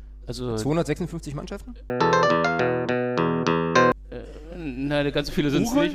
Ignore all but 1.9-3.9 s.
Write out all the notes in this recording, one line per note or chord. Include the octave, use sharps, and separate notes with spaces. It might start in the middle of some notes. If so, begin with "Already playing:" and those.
Already playing: B2
E2 A4
C5
D5
E2
F5
B2
B2
E2
E2
B2 C5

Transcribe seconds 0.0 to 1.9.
Also, 256 Mannschaften?